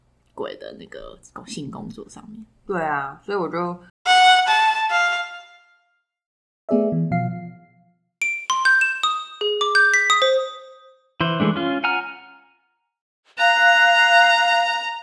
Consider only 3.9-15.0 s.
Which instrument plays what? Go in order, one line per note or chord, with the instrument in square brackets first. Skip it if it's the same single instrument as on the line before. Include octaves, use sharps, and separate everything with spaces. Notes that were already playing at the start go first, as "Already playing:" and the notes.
[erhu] F#5
A5
F5
[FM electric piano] A3 B3 G#4 D5 E5
E3
B2 F3 F5 C7
[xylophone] D7
C6
G6
E7
D#6
G#4
D6
G6
B6
D#6
C5
[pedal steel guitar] E3 C5
E3 G#3 A3 D4
C#4 F4
F#5 G#5 A#5 F6
[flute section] F5 F#6 [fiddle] A#5